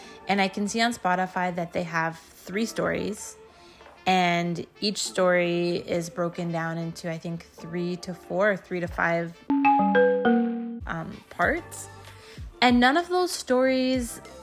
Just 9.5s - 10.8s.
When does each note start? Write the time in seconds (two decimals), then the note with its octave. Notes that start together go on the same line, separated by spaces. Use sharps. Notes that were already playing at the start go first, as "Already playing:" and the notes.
Already playing: C#4
9.65 G#5
9.79 G3
9.95 B4
10.25 A#3 A#4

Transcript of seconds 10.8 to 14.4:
um, parts. And none of those stories